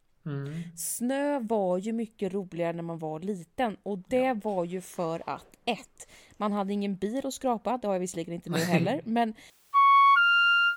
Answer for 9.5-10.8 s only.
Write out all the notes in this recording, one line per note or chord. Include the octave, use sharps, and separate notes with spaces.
C#6
F6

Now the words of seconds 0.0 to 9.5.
Mm. Snö var ju mycket roligare när man var liten och det var ju för att ett, man hade ingen bil att skrapa, det har jag visserligen inte nu heller, men,